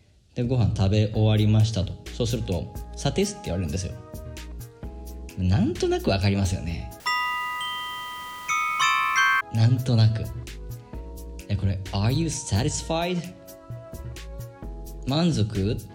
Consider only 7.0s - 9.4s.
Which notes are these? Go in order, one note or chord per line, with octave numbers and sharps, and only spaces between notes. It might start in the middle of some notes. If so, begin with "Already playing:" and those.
B5 D#6 B6 F7
G7
D#6 E6 C#7 D#7
C6 C#6 E6 A6 D7 E7
C#6 G6 C7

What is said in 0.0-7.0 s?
でご飯食べ終わりましたと。そうすると「サティス」って言われるんですよ。なんとなくわかりますよね。